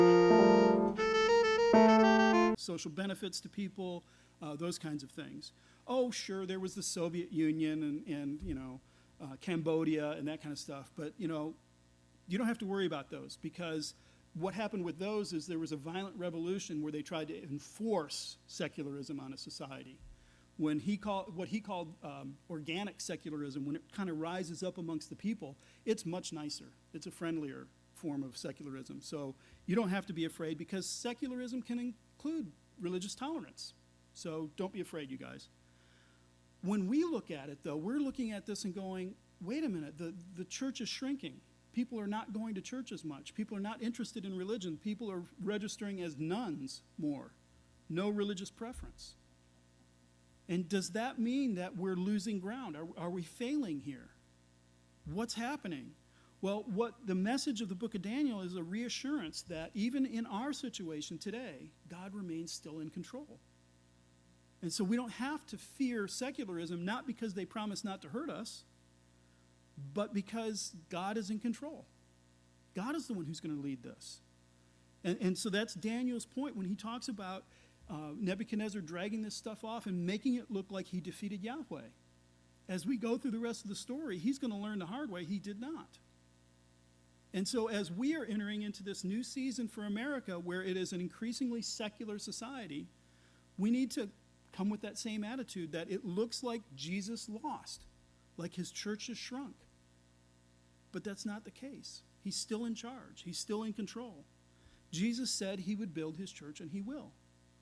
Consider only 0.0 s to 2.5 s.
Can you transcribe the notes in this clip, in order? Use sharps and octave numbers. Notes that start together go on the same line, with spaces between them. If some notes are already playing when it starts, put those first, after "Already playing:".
Already playing: F3 A#4
A3
G3
A4
A4
A#4
A4
A#4
A3 A#4
A4
A4
G4
G4
F4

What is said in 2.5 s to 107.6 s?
social benefits to people, uh, those kinds of things. Oh, sure, there was the Soviet Union and, and you know, uh, Cambodia and that kind of stuff, but, you know, you don't have to worry about those because what happened with those is there was a violent revolution where they tried to enforce secularism on a society when he called what he called um, organic secularism, when it kind of rises up amongst the people, it's much nicer. It's a friendlier form of secularism. So you don't have to be afraid because secularism can include religious tolerance. So don't be afraid, you guys. When we look at it, though, we're looking at this and going, wait a minute, the, the church is shrinking. People are not going to church as much. People are not interested in religion. People are registering as nones more. No religious preference. And does that mean that we're losing ground? Are, are we failing here? What's happening? Well, what the message of the book of Daniel is a reassurance that even in our situation today, God remains still in control. And so we don't have to fear secularism, not because they promise not to hurt us, but because God is in control. God is the one who's going to lead this. And, and so that's Daniel's point when he talks about uh, Nebuchadnezzar dragging this stuff off and making it look like he defeated Yahweh. As we go through the rest of the story, he's going to learn the hard way he did not. And so, as we are entering into this new season for America, where it is an increasingly secular society, we need to come with that same attitude that it looks like Jesus lost, like his church has shrunk. But that's not the case. He's still in charge, he's still in control. Jesus said he would build his church, and he will.